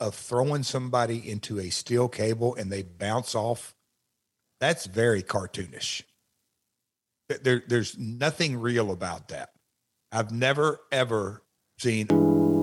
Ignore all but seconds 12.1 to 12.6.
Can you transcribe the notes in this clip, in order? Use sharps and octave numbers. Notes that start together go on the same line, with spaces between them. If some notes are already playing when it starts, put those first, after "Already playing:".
Already playing: G2 E3 G#3